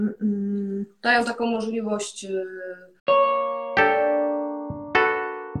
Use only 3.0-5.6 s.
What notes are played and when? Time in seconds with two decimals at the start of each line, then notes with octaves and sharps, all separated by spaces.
3.08 A#3 C#5
3.77 D4 G4 A4
4.95 F#4 A4 B4